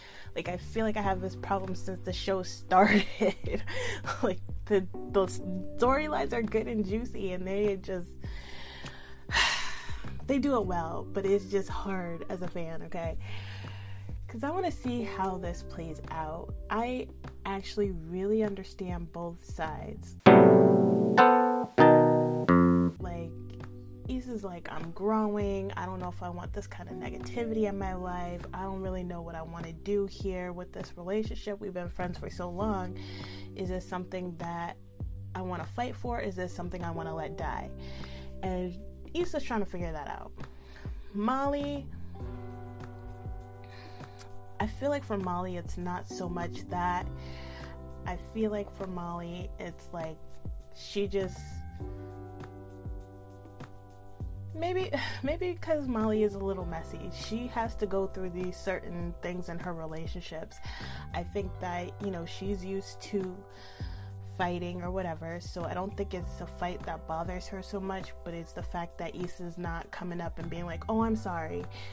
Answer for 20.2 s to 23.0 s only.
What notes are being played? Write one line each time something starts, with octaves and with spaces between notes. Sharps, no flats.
A2 C3 F#3 G3 A3 B3
B3 A4 C5 F#5 A5
B2 D#3 D#4 A5
F2